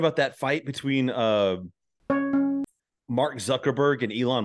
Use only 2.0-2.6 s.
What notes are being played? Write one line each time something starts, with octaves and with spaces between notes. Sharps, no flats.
C#4 C#5
C#4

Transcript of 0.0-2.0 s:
about that fight between uh,